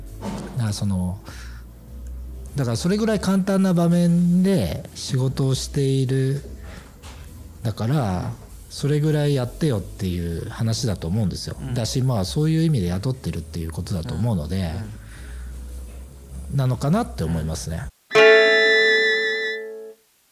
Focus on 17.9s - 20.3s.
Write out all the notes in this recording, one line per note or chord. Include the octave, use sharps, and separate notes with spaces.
A3 C#4 A6 B6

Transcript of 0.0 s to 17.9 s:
だからそのだからそれぐらい簡単な場面で仕事をしているだからそれぐらいやってよっていう話だと思うんですよ、だしまあそういう意味で雇ってるっていうことだと思うので、なのかなって思いますね。